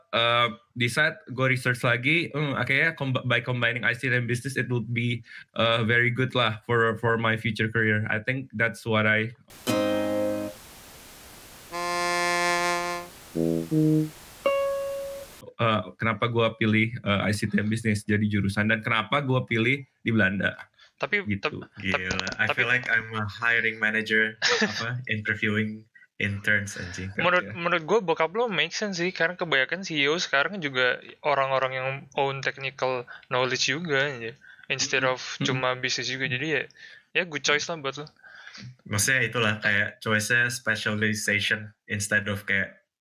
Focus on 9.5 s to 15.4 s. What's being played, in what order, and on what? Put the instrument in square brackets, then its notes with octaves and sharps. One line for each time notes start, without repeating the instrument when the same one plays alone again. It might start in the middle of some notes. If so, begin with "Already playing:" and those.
[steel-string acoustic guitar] G#2 C4 C#4 D#4 C5
[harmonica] F3
[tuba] E2
D#3
[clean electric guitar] C#5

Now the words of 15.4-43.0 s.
uh, kenapa gue pilih uh, ICT and business jadi jurusan dan kenapa gue pilih di Belanda tapi gitu. Gila, I feel like I'm a hiring manager apa interviewing interns anjing. Menurut ya. menurut gue bokap lo make sense sih karena kebanyakan CEO sekarang juga orang-orang yang own technical knowledge juga aja instead of cuma bisnis juga jadi ya ya good choice lah buat lo maksudnya itulah kayak choice-nya specialization instead of kayak